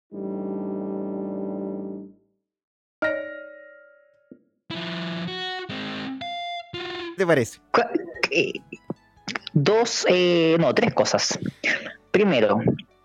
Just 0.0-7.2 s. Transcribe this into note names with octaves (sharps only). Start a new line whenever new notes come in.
A1 G3 D4 D#4
D#4 C#5 D5 F6 A#6
F3 E4
F#4
G#3 C4
F5
F4 F#4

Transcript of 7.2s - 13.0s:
te parece? Eh, Dos, eh, no, tres cosas. Primero,